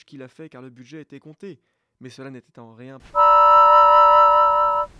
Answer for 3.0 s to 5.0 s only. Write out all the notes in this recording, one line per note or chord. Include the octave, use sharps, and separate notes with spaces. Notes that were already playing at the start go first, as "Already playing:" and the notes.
D5 A#5 B5 E6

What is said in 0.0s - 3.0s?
qu'il a fait car le budget était compté, mais cela n'était en rien